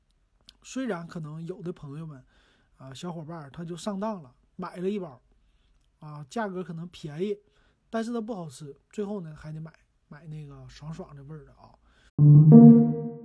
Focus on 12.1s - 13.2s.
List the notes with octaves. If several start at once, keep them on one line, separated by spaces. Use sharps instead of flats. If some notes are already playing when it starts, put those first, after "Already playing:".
D3
D#3
A#3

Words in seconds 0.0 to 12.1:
虽然可能有的朋友们啊，小伙伴他就上当了，买了一包啊，价格可能便宜，但是它不好吃，最后呢还得买买那个爽爽的味儿的啊。